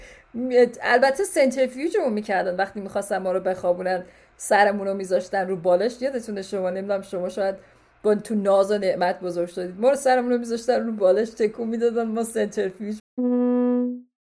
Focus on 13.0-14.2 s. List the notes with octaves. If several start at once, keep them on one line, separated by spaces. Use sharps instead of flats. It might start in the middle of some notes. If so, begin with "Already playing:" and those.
B3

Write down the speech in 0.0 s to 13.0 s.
رو البته سنتریفیوژمون می‌کردن وقتی می‌خواستن ما رو بخوابونن سرمون رو میذاشتن رو بالش. یادتونه شما؟ نمی‌دونم شما شاید با تو ناز و نعمت بزرگ شدید. ما رو سرمون رو میذاشتن رو بالش تکون می‌دادن. ما سنترفیوژ